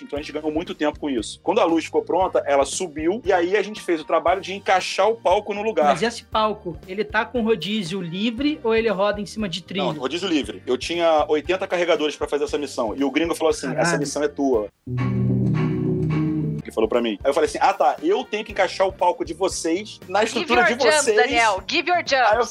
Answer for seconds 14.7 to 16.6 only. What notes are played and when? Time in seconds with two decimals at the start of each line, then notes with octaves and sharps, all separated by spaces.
14.87 B2
15.00 G3 C4
15.14 B2
15.28 G3 C4
15.42 D#3
15.56 F#3 B3 F#4
15.70 D#3
15.85 F#3 B3 F#4
15.98 D#3
16.12 A3 D#4
16.26 D#3
16.40 A3 D#4